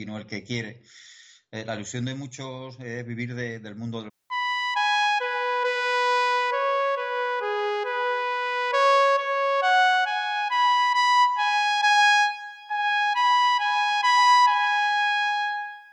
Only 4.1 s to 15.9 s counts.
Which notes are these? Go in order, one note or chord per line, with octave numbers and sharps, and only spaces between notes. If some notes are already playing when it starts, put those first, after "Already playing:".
B5
G#5
B4
B4
C#5
B4
G#4
B4
C#5
C#5
F#5
G#5
B5
B5
G#5
G#5
G#5
B5
G#5
B5
G#5